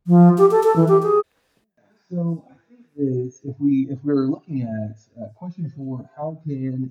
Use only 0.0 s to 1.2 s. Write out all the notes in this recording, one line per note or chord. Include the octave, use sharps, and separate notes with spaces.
F3
G4
A4
A4
E3
G4
G#4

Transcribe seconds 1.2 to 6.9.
so i think that if we if we're looking at uh, question four how can